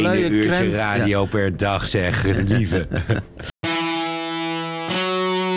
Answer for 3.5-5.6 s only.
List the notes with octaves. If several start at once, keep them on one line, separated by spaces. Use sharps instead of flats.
E3
F#3